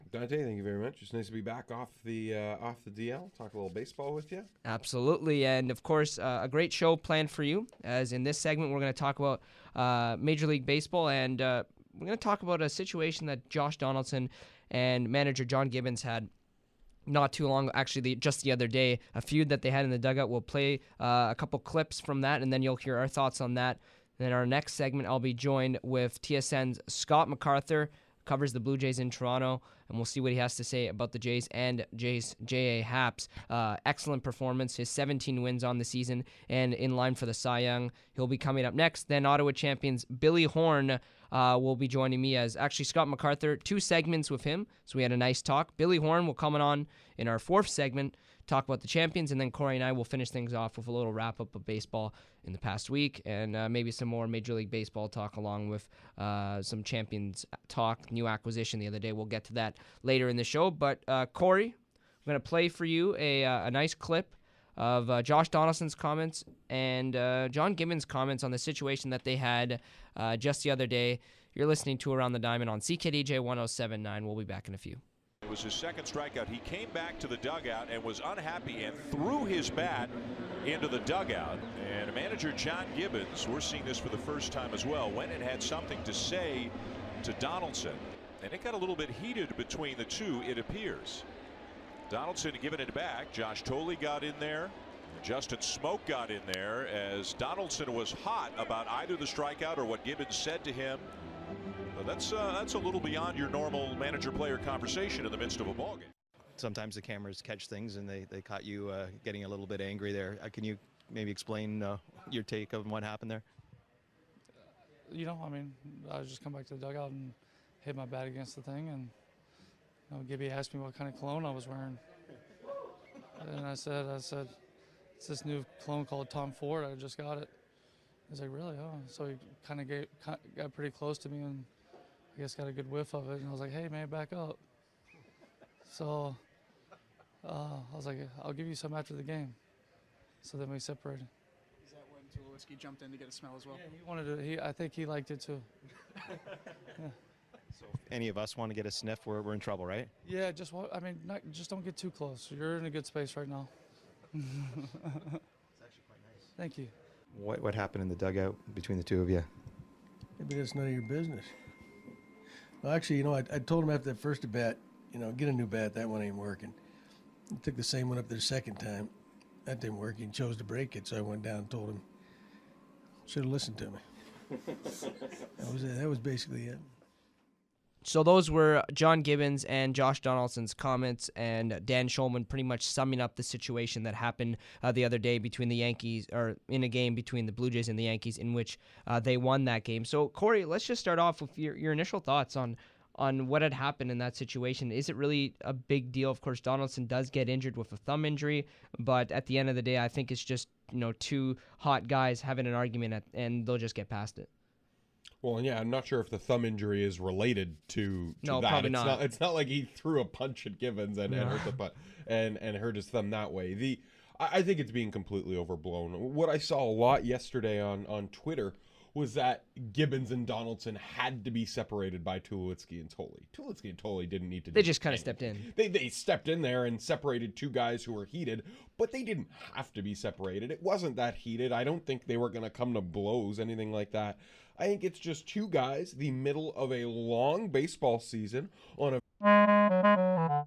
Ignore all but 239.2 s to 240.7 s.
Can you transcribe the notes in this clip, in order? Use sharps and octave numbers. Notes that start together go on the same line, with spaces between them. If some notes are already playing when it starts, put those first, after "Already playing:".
G#3
G#3
F#3
G#3
F#3
E3
D3